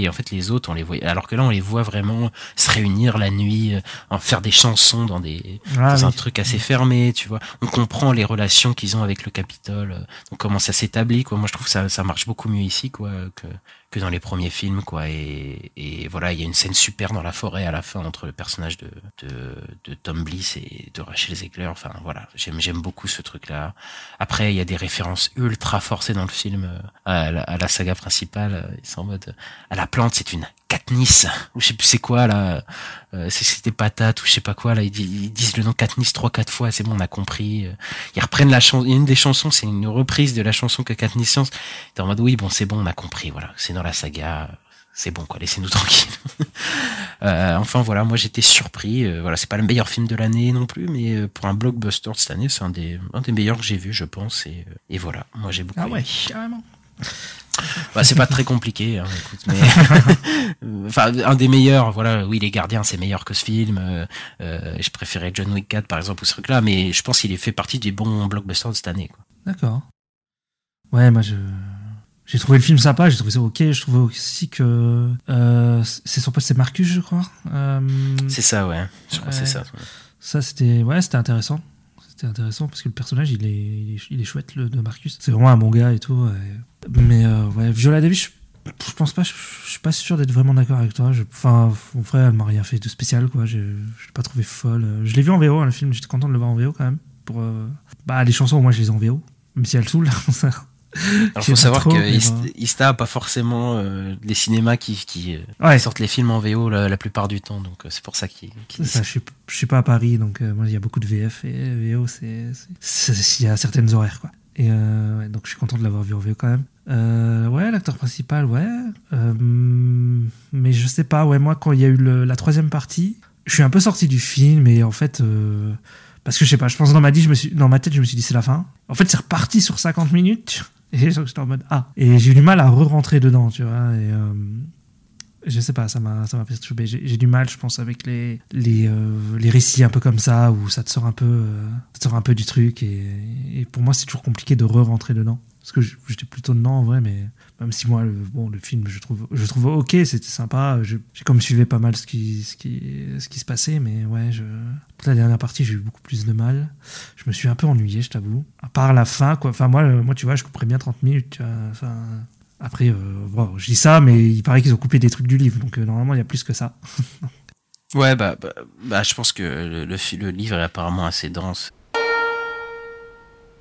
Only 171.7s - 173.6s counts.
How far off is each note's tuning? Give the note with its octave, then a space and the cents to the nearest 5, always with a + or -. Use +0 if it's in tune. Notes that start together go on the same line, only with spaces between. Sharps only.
A#4 -10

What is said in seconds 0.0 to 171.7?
Et en fait les autres on les voyait alors que là on les voit vraiment se réunir la nuit euh, en faire des chansons dans des Ah dans un truc assez fermé tu vois. On comprend les relations qu'ils ont avec le Capitole euh, donc comment ça s'établit quoi. Moi je trouve que ça ça marche beaucoup mieux ici quoi que que dans les premiers films quoi. Et, et voilà il y a une scène super dans la forêt à la fin entre le personnage de de, de Tom Bliss et de Rachel Zegler. Enfin voilà j'aime j'aime beaucoup ce truc là après il y a des références ultra forcées dans le film euh, à la, saga principale. Euh, sont en mode à la plante c'est une Katniss ou je sais plus c'est quoi là euh, c'était patate ou je sais pas quoi là ils, disent- ils disent le nom Katniss trois quatre fois c'est bon on a compris Euh, ils reprennent la chanson une des chansons c'est une reprise de la chanson que Katniss chante t'es en mode oui bon c'est bon on a compris voilà c'est dans la saga c'est bon quoi laissez-nous tranquille Euh, enfin voilà moi j'étais surpris euh, voilà c'est pas le meilleur film de l'année non plus mais euh, pour un blockbuster de cette année c'est un des un des meilleurs que j'ai vu je pense et, euh, et voilà moi j'ai beaucoup Ah ouais, aimé. carrément. Bah, c'est pas très compliqué, hein, écoute, mais enfin un des meilleurs. Voilà, oui, les Gardiens, c'est meilleur que ce film. Euh, euh, je préférais John Wick 4 par exemple ou ce truc-là, mais je pense qu'il est fait partie des bons blockbusters de cette année. Quoi. D'accord. Ouais, moi je. J'ai trouvé le film sympa, j'ai trouvé ça ok. Je trouve aussi que euh, c'est son pote, c'est Marcus, je crois. Euh, C'est ça, ouais. Je crois c'est Ouais. ça. ça, c'était ouais, c'était intéressant. C'était intéressant parce que le personnage, il est, il est, il est chouette, le de Marcus. C'est vraiment un bon gars et tout. Mais euh, ouais, Viola Davis, je, je pense pas, je, suis pas sûr d'être vraiment d'accord avec toi. Enfin, mon frère, elle m'a rien fait de spécial, quoi. Je, je l'ai pas trouvé folle. Je l'ai vu en VO, hein, le film. J'étais content de le voir en VO quand même. Pour, euh, Bah, les chansons, moi, je les ai en VO. Même si elles saoulent. ça. Sais faut savoir. Ista a pas forcément euh, les cinémas qui qui, euh, Ouais. sortent les films en VO la, la plupart du temps, donc euh, c'est pour ça qu'il qu'il dit Ça, ça. je suis, je suis pas à Paris, donc euh, moi il y a beaucoup de VF et VO, c'est il y a certaines horaires quoi. Et euh, ouais, donc je suis content de l'avoir vu en VO quand même. Ouais, l'acteur principal, ouais. Mais je sais pas, ouais, moi quand il y a eu le- la troisième partie, je suis un peu sorti du film et en fait, parce que je sais pas, je pense dans ma, dit, je me suis, dans ma tête, je me suis dit c'est la fin. En fait, c'est reparti sur 50 minutes et j'étais en mode ah. Et j'ai eu du mal à re-rentrer dedans, tu vois. Et, euh, je sais pas, ça m'a, perturbé. J'ai, du mal, je pense, avec les, les, euh, les récits un peu comme ça, où ça te sort un peu, euh, ça sort un peu du truc. Et, et pour moi, c'est toujours compliqué de re-rentrer dedans. Parce que j'étais plutôt dedans en vrai, mais même si moi, le, bon, le film, je trouve, je trouve ok, c'était sympa. J'ai comme suivi pas mal ce qui, ce qui, ce qui se passait, mais ouais, je, la dernière partie, j'ai eu beaucoup plus de mal. Je me suis un peu ennuyé, je t'avoue. À part la fin, quoi. Enfin, moi, euh, moi, tu vois, je couperais bien 30 minutes. après, euh, bon, je dis ça, mais il paraît qu'ils ont coupé des trucs du livre, donc euh, normalement, il y a plus que ça. Ouais, bah, bah, bah, je pense que le, le, le livre est apparemment assez dense.